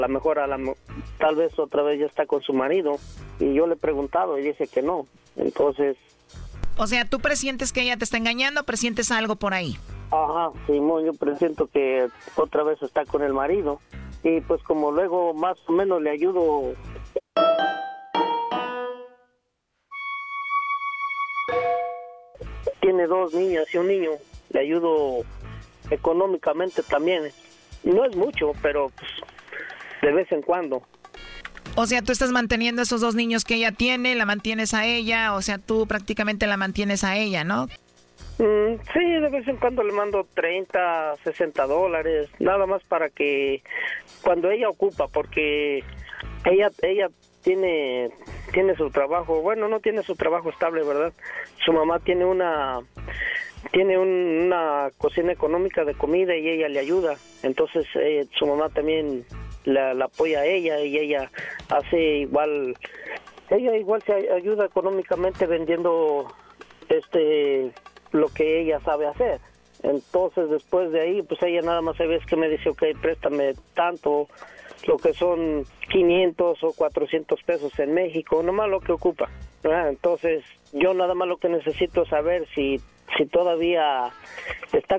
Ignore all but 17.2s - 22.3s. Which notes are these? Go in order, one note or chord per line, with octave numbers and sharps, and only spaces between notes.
E5
G5
A#4
B3
C#6
B4 F5